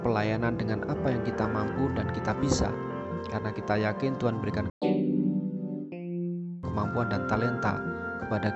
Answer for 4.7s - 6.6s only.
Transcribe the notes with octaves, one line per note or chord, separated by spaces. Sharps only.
D#3 F#3 G3 B3 D4
F3